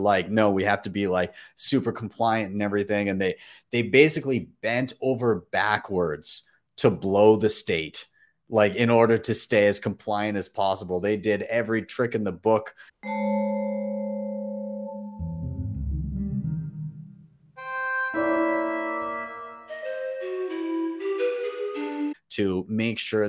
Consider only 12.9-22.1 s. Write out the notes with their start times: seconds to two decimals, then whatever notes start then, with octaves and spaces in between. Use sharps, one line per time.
13.03 G#3 C5 C#5 A5
15.19 E2
15.42 C3
15.55 G#2
15.75 C#2
15.91 D#3
16.04 G#3
16.16 G3
16.31 C3
16.44 D#3
17.57 C5 G5
18.14 A#3 E4 C#5 D5 E5
19.69 D#5
19.84 C5
20.21 F#4
20.49 E4
20.99 G4
21.18 B4
21.43 G#4
21.75 D4